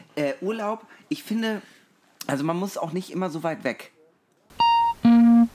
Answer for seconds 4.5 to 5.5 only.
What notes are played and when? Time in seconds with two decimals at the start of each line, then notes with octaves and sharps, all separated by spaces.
4.60 A#5
5.05 A#3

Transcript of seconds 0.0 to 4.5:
Äh, Urlaub, ich finde, also man muss auch nicht immer so weit weg.